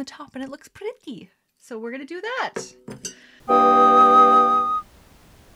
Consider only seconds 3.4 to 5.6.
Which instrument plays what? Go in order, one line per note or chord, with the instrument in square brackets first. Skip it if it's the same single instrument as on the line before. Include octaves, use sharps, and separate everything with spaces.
[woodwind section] G2 E3 A#3 G5 D#6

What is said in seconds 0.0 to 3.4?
top and it looks pretty. So we're gonna do that.